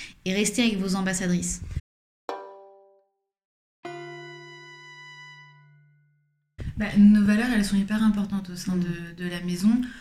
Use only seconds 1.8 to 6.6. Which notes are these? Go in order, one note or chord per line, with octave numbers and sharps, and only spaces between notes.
G3
D3 F4 B5 F#6 C7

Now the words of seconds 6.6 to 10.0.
Bah, nos valeurs, elles sont hyper importantes au sein de, de la maison.